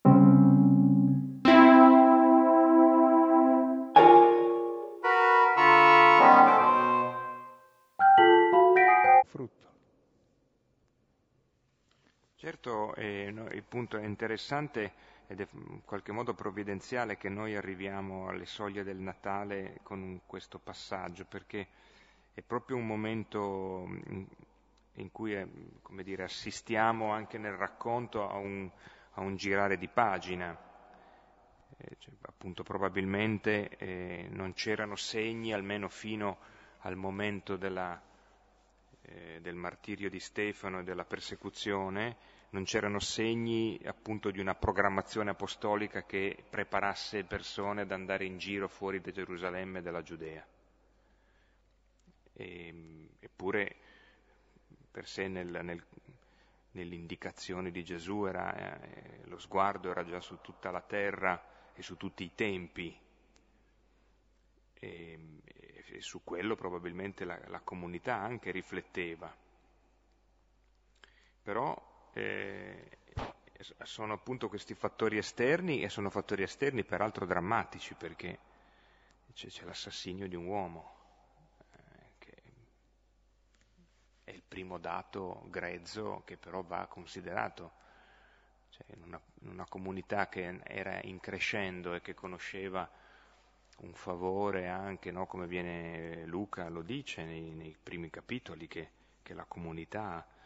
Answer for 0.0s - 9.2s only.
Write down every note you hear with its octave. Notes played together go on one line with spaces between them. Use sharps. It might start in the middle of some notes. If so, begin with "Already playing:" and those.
C#3 G3 C4 C#4
C4 E4
F4 G#4 A#4 C#5 D5 G#5
F#4 A#4 B4 B5
D3 F4 A#5 B5 C#6 E6
D#3 G3 G#3 B3 C#4
A4 C5 D6
B2 C5
G5 F6 G6
F4 G#4 A4 A5 B6 F#7
F#4 F5 B5
F#5 G6 A#6 B6 D7
G#5 D#6 C7
C5 G5 G#5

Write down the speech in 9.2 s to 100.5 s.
frutto. Certo, eh, no, il punto è interessante ed è in qualche modo provvidenziale che noi arriviamo alle soglie del Natale con questo passaggio, perché è proprio un momento in, cui eh, dire, assistiamo anche nel racconto a un, a un girare di pagina. Eh, cioè, appunto probabilmente eh, non c'erano segni, almeno fino al momento della, eh, del martirio di Stefano e della persecuzione, non c'erano segni appunto di una programmazione apostolica che preparasse persone ad andare in giro fuori da Gerusalemme e dalla Giudea. E, eppure per sé nel, nel, nell'indicazione di Gesù era, eh, lo sguardo era già su tutta la terra e su tutti i tempi e, e su quello probabilmente la, la comunità anche rifletteva. Però eh, sono appunto questi fattori esterni e sono fattori esterni peraltro drammatici perché c'è, c'è l'assassinio di un uomo, eh, che è il primo dato grezzo che però va considerato. Cioè, in, una, in una comunità che era in crescendo e che conosceva un favore anche, no? come viene Luca lo dice nei, nei primi capitoli, che, che, la comunità